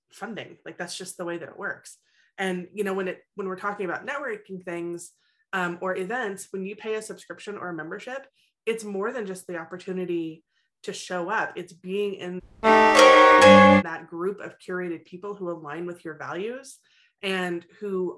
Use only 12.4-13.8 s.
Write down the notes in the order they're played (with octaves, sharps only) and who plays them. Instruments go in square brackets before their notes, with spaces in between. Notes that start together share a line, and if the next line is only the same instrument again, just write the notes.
[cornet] A3 [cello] D#4 G4
[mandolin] A#4 C5 F#5 [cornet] C#5
[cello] G2 D4 [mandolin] C5 G#5